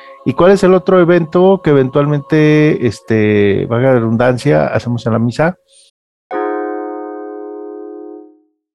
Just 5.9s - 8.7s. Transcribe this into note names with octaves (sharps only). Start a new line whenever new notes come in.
D#4 F4 G#4 C5 F#5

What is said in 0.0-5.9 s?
¿Y cuál es el otro evento que eventualmente, este, valga la redundancia, hacemos en la misa?